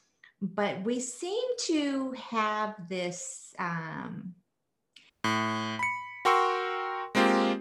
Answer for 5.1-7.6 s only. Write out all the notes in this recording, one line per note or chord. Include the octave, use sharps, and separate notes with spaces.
A2
B5 C#7
F#4 A#4 G5 C6 C#6 E6
G#3 A#3 C4 F4 G4